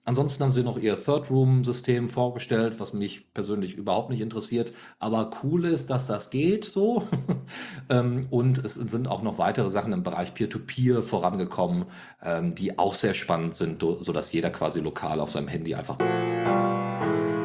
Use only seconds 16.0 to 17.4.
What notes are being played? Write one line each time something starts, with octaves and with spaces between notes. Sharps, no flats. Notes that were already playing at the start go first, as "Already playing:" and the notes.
Already playing: A#2 F3 A3 F#4
B2 G3 F4
A2 E3 G#3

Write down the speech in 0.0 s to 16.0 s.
Ansonsten haben sie noch ihr Third-Room-System vorgestellt, was mich persönlich überhaupt nicht interessiert. Aber cool ist, dass das geht so. ähm, und es sind auch noch weitere Sachen im Bereich Peer-to-Peer -Peer vorangekommen, ähm, die auch sehr spannend sind, so dass jeder quasi lokal auf seinem Handy einfach